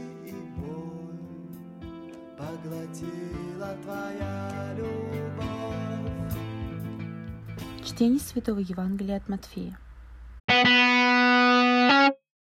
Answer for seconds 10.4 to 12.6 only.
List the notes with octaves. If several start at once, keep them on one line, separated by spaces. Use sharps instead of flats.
B3
B3
C#4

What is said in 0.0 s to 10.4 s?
и боль поглотила твоя любовь. Чтение Святого Евангелия от Матфея.